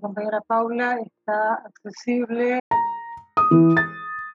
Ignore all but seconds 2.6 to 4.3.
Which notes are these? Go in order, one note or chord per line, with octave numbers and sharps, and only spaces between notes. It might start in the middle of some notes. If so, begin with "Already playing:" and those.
A#5
D#6
E3
A6